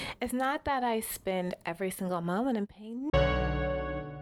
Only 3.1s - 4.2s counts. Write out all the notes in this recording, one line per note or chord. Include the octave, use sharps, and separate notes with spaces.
B1 D3 C#5 F#5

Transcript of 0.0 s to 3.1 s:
it's not that I spend every single moment in pain.